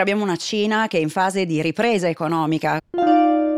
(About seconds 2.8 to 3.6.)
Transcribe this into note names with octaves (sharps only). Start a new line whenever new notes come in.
D#4 F4 D5 F5